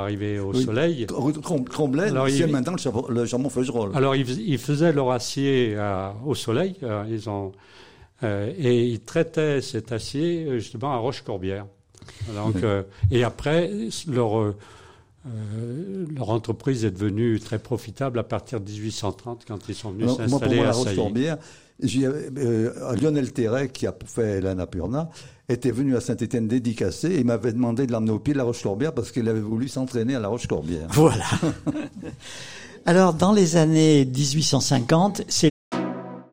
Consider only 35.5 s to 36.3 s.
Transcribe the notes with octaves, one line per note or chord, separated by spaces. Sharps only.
C3 F#3 B3 D#4 E4